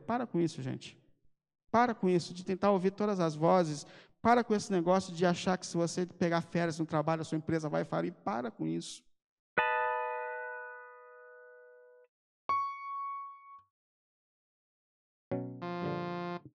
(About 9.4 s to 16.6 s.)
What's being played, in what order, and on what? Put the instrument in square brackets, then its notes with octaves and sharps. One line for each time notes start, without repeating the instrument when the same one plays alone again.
[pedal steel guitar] B4 D#5 A5 B5
[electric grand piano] C#6
[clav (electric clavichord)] B2 F#3 C#4
[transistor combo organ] F3
[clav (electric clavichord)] G2 A#2 D3